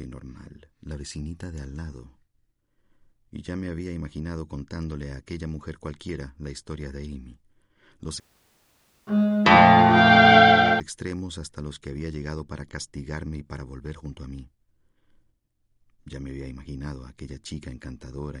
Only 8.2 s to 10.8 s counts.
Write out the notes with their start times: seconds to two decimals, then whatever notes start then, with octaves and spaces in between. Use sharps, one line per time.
9.07 G#3
9.46 F2 A#2 A3 F4 F5
9.91 F5 G5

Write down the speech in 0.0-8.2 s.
y normal, la vecinita de al lado. Y ya me había imaginado contándole a aquella mujer cualquiera la historia de Amy, los